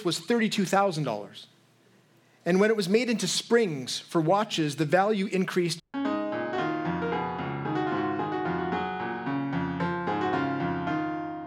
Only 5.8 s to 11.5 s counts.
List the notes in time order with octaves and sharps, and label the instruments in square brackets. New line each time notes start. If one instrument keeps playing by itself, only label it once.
[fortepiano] C#4
G#3 D#4
A#2
F#4
D#3 F4
F2
A#4
B2 G#4
C#2
D#3 G#4
F#4
F4
G#2 F#4
D#3 G#4
F#4
F2 F4
F#4
F#3 G#4
A#2
C#3
F2
F3
G#2 G#4
F#4
C#3 F4
F2
D#3 F4